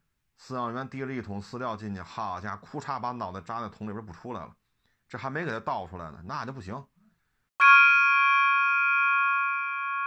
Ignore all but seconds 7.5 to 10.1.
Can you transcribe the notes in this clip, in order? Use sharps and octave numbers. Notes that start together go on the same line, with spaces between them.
C#6 F6 G#6 D7 D#7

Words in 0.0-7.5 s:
饲养员提了一桶饲料进去，好家伙，哭嚓把脑袋扎在桶里边不出来了，这还没给它倒出来呢，那就不行。